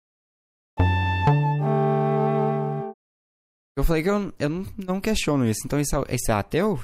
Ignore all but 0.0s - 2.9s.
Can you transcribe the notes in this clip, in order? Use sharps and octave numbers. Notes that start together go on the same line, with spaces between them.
F#2 A5
D3
A3 G4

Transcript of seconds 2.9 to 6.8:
Eu falei que eu, eu não, não questiono isso. Então, isso é, isso é ateu?